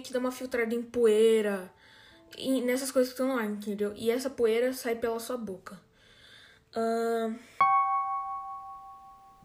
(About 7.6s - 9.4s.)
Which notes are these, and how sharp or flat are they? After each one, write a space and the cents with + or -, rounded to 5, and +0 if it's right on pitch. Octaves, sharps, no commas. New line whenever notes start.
G5 -10 C#6 +0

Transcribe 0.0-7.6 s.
que dá uma filtrada em poeira e nessas coisas que estão no ar, entendeu? E essa poeira sai pela sua boca. Uh,